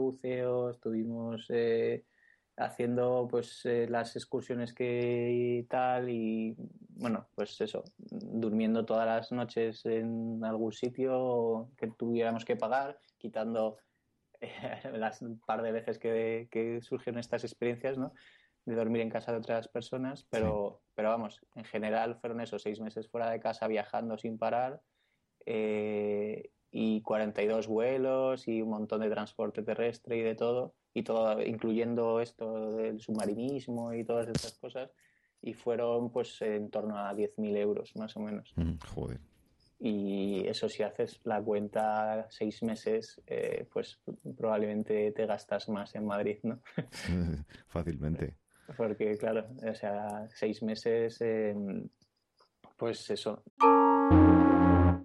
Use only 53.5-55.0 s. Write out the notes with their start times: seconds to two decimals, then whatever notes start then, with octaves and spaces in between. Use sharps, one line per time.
53.61 C#4 A#4 A5 A#5 D6
54.10 F2 D#4